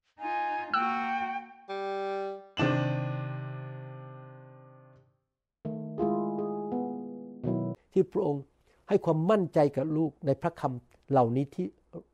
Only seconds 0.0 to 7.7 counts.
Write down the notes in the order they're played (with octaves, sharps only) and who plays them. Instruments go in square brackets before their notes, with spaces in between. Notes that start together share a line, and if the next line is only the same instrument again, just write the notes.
[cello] D#4 F4 [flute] G#5
[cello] A#3 F#4 [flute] G5 [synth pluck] E6 F#6
[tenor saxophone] G3
[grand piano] C3 D#3 D4 E7 F#7
[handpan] D#3 A3
G#3 E4 F4 G#4
G#4
B3
B2 D#3 F#3 E4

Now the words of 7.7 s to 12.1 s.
ที่พระองค์ให้ความมั่นใจกับลูกในพระคำเหล่านี้ที่